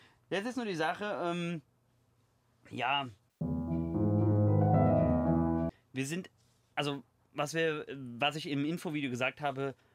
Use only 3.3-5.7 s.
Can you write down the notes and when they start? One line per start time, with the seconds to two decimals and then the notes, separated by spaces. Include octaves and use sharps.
3.41 E2
3.68 E3
3.94 G#2
4.21 G#2
4.46 D#3 B4
4.61 F#5
4.73 E2 E5
4.86 D#5
4.99 E2
5.25 E3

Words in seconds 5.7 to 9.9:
wir sind, also was wir, was ich im Infovideo gesagt habe,